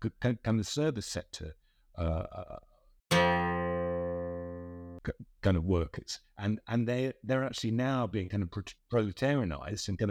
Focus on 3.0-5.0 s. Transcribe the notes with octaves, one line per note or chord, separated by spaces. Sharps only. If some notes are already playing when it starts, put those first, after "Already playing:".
F2 F3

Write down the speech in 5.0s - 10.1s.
kind of workers, and and they they're actually now being kind of proletarianized and kind